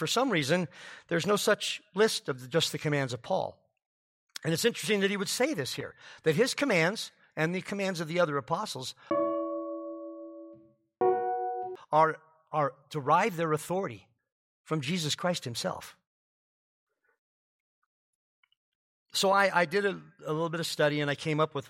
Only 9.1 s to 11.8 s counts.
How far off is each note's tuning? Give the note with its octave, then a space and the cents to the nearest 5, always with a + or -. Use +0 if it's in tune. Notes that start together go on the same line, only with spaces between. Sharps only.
E4 +0 D5 -40 C#6 +10
F#4 +0 A#4 +45 F#5 +0